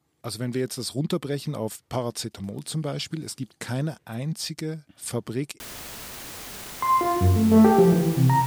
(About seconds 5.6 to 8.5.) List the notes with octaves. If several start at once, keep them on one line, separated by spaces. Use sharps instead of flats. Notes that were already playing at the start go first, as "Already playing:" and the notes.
C6
F4
F#2
A3
A3
G4
F3
E3
C3
A#5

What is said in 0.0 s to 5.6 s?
Also wenn wir jetzt das runterbrechen auf Paracetamol zum Beispiel, es gibt keine einzige Fabrik